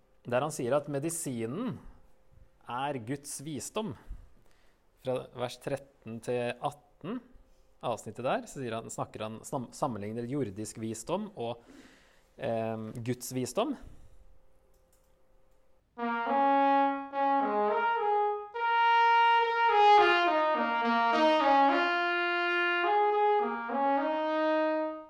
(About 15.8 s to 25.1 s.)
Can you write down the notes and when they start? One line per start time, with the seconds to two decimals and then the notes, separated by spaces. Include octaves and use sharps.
15.98 A#3
16.27 C#4
17.12 C#4
17.41 G#3
17.70 A#4
17.98 G#4
18.56 A#4
19.41 A#4
19.70 G#4
19.98 F4
20.27 D#4
20.55 A#3
20.84 A#3
21.13 D#4
21.41 C#4
21.69 F4
22.84 G#4
23.12 G#4
23.41 A#3
23.70 C#4
23.98 D#4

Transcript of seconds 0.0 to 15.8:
der han sier at medisinen er Guds visdom. Fra vers 13 til 18 avsnittet der så han, snakker han, sammenligner jordisk visdom og um, Guds visdom.